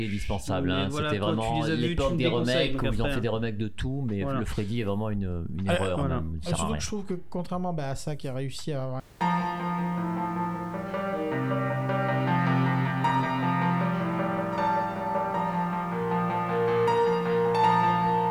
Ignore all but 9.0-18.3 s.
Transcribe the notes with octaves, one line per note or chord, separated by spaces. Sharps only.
F3 A#5
F3
F3
F3
A2
F3
F3
F3
G3
G3
D#3
C3
G3
C3
G3
C3
F3
C3
C3
C3
C3 A#5
C3
F3
F3
G3
A2
G3
G3
A#5
G3 A5
G3
G3
G3
F3 A#5
F3
F3
A#2
F3
F3
A#2
A#2
A#2 A#5
F3
A#2
A#2
A5
F3 A#5
F3
A#2